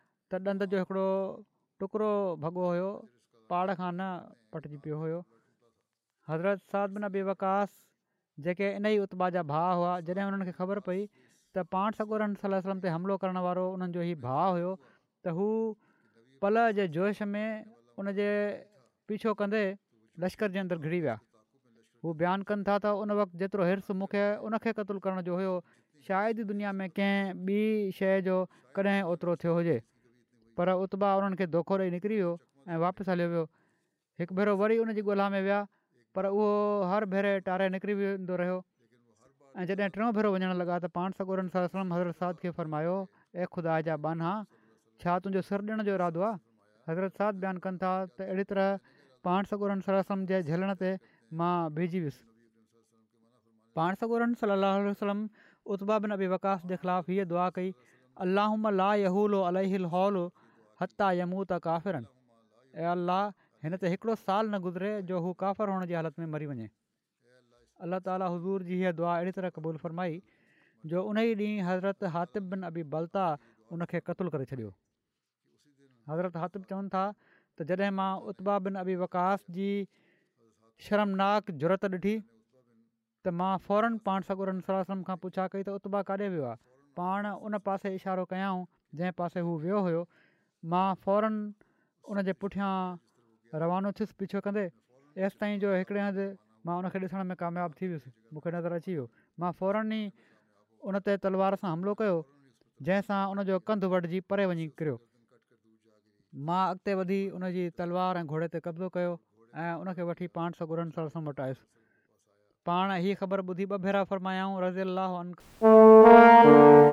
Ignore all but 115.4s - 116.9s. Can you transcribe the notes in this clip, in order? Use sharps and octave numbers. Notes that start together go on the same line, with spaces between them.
A3
A#3
D3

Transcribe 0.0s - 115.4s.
त ॾंद जो हिकिड़ो टुकड़ो भॻो हुयो पहाड़ खां न पटिजी पियो हुयो हज़रत साद नबी वकास जेके इन ई उतमा जा भाउ हुआ जॾहिं हुननि खे ख़बर पई त पाण सॻो सलम ते हमिलो करण वारो उन्हनि जो हीउ भाउ हुयो त हू पल जे जोश में उन जे पीछो कंदे लश्कर जे अंदरि घिरी विया हू बयानु कनि था त उन वक़्तु जेतिरो हिर्स मूंखे उनखे क़तुलु करण जो हुयो शायदि दुनिया में कंहिं ॿी शइ जो कॾहिं ओतिरो थियो हुजे पर उता उन्हनि खे धोखो ॾेई निकिरी वियो ऐं वापसि हलियो वियो हिकु भेरो वरी उनजी ॻोल्हा में विया पर उहो हर भेरे टारे निकिरी वेंदो रहियो ऐं जॾहिं टियों भेरो वञणु लॻा त पाण सागोरम हज़रत साहित खे फरमायो ए खुदा आहे जा बाना छा तुंहिंजो सिर ॾियण जो इरादो आहे हज़रत साध बयानु कनि था त अहिड़ी तरह पाण सगोरनि सलम जे झलण ते मां बीजी वियुसि पाण सगोरन सलाह उता बि न बि वकास जे ख़िलाफ़ु हीअ दुआ कई अलाह मा यहूलो अल हौल हता यमू त मुंहुं ता काफ़िरनि ऐं अलाह हिन ते हिकिड़ो साल न गुज़िरे जो हू काफ़िर हुअण जी हालति में मरी वञे अल्लाह ताली हज़ूर जी हीअ दुआ अहिड़ी तरह क़बूल फरमाई जो उन ई ॾींहुं हज़रत हातिब बिन अबी बल्ता उन खे क़तलु करे छॾियो हज़रत हातिब चवनि था त जॾहिं मां उता बिन अबी वकास जी शर्मनाक ज़रूरत ॾिठी त मां फौरन पाण सगुरम खां पुछा कई त उत्बा काॾे वियो आहे पाण उन पासे इशारो कयां जंहिं पासे हू वियो हुयो मां फौरन उन जे पुठियां रवानो थियुसि पिछो कंदे ऐसि ताईं जो हिकिड़े हंधि मां उनखे ॾिसण में कामयाबु थी वियुसि मूंखे नज़र अची वियो मां फौरन ई उन ते तलवार सां हमिलो कयो जंहिंसां उनजो कंधु वढिजी परे वञी किरियो मां अॻिते वधी उन जी तलवार ऐं घोड़े ते कब्ज़ो कयो ऐं उनखे वठी पाण सौ सर साल सौ मटायुसि पाण हीअ ख़बर ॿुधी ॿ भेरा फर मायाऊं रज़ी अलाह